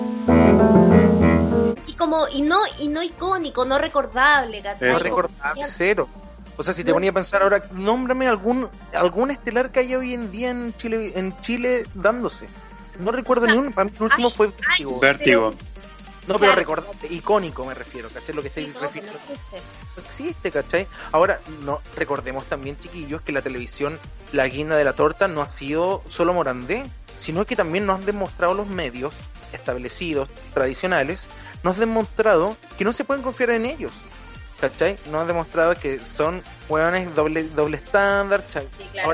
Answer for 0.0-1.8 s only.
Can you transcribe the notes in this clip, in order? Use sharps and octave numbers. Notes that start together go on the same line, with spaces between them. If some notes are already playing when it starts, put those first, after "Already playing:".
Already playing: A3 B3
E2 A3 B3
F#3 G#3
G3 A3
F3 G3
F2 G#3 A#3
E2
G#3 A#3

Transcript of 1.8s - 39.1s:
¿no? Y como, y no, y no icónico, no recordable, ¿cachai? No recordar cero. O sea, si te ponía a pensar ahora, nómbrame algún algún estelar que haya hoy en día en Chile en Chile dándose. No recuerdo O sea, ni uno, para mí el último hay- fue Vértigo. Vértigo. No, pero claro. recordarte, icónico me refiero, ¿cachai? Lo que estoy Sí, no, no refiriendo. existe. No existe, ¿cachai? Ahora, no recordemos también, chiquillos, que la televisión, la guinda de la torta, no ha sido solo Morandé, sino que también nos han demostrado los medios establecidos, tradicionales, nos han demostrado que no se pueden confiar en ellos. ¿Cachai? Nos han demostrado que son hueones doble, doble estándar. Sí, claro.